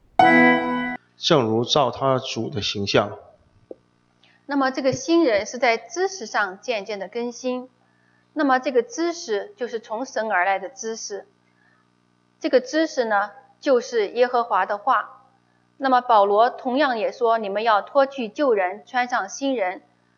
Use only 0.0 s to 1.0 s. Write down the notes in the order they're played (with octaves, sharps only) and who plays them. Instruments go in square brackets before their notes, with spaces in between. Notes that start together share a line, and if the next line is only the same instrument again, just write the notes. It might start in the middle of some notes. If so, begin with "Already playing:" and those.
[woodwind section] E3 B3 E4 [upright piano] F#5